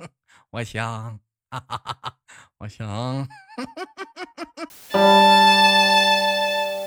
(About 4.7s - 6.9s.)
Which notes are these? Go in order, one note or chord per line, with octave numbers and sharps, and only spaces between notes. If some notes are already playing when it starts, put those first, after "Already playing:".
G3 A5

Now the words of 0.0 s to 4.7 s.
：“我想，我想，